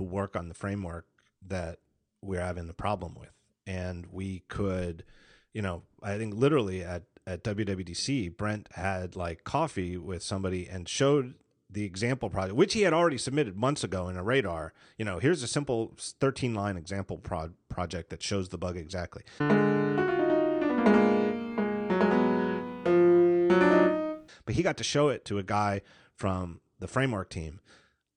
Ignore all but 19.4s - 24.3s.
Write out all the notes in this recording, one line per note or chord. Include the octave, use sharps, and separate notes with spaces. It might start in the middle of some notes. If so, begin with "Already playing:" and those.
Already playing: D3
G#3
F#4
F4
D#4
D#4
D4
B3
A#3
G#3
A#3
G#3
F#3
G#3
B3
F3
F#3
D4
D#4